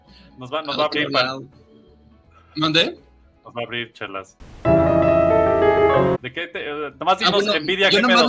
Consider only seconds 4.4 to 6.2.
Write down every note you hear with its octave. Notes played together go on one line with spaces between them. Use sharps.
F2 C#3 E3 G3 E5
D#5
E5
D#5
A4
G4
G#4
G#4
C#5
C#3 F#3 C5